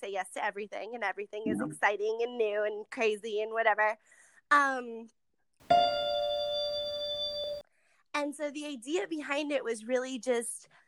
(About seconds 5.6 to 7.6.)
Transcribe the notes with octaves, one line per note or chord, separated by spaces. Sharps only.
D5 F5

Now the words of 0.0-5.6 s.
say yes to everything, and everything is exciting and new and crazy and whatever. Um,